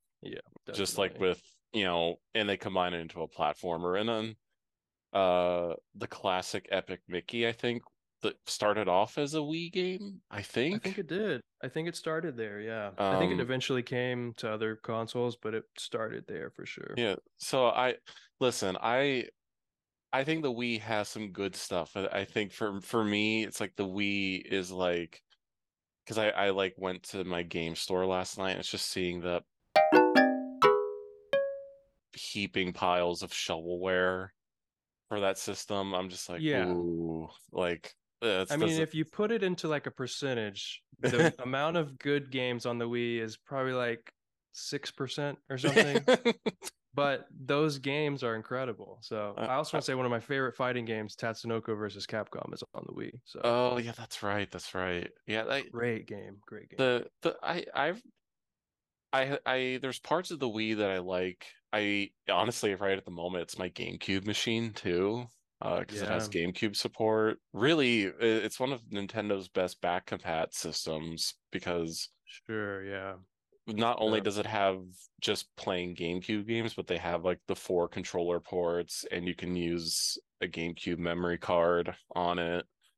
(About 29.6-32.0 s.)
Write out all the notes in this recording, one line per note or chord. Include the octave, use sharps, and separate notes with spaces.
D#5 F5 G5
D#4 F#4 B4 A5
C4 D5 D#5 G5 G#6 A6
G#4 B4 B5 C#6 E6
C#5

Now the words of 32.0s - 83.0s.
heaping piles of shovelware for that system. I'm just like, Yeah. ooh, like that's I mean, if you put it into like a percentage, the amount of good games on the Wii is probably like 6% or something. But those games are incredible. So Uh, I also uh, want to say one of my favorite fighting games, Tatsunoko versus Capcom, is on the Wii. So oh yeah, that's right, that's right. Yeah, I, great game, great game. the the I I've I I there's parts of the Wii that I like. I honestly, right at the moment, it's my GameCube machine too, uh, because it has GameCube support. Really, it's one of Nintendo's best back compat systems because sure. Yeah. not only Uh, does it have just playing GameCube games, but they have like the four controller ports, and you can use a GameCube memory card on it.